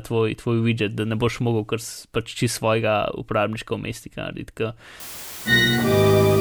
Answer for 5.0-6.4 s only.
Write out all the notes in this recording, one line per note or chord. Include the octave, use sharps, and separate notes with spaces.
B1 A#2 F#5 F#6 A#6 B6
G#1 D2 E3 G4 D#5 D6